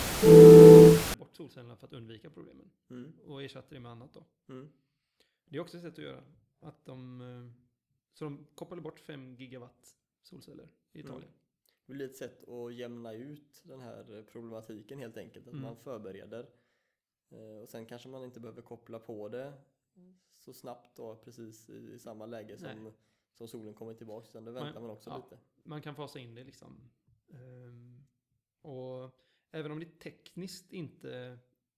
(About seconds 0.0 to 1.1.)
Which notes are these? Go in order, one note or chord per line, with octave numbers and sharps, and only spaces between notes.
E3 G3 B3 D#4 A4